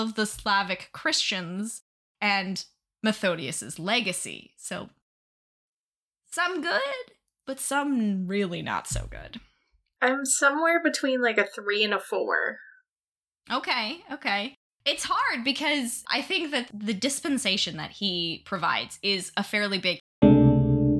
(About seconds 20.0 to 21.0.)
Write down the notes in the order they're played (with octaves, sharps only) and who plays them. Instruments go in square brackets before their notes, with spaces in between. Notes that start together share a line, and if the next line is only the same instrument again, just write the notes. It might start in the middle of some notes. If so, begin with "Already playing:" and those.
[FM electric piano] C#2 C3 G#3 A3 D4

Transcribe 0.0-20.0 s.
of the Slavic Christians and Methodius's legacy. So, some good, but some really not so good. I'm somewhere between like a three and a four. Okay, okay. It's hard because I think that the dispensation that he provides is a fairly big